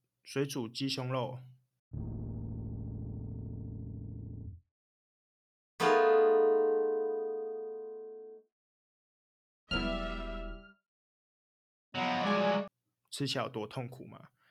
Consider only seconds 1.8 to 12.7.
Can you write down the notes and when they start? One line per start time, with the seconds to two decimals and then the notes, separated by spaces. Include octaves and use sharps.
1.93 E1 A2
5.80 A3 B3 D#4 F4 G#4 F5
9.71 E1 F#3 G3 B3 E4 E5 F6
11.95 F3 F#3 B3 D#5
12.23 G3 G#3 D5 G#5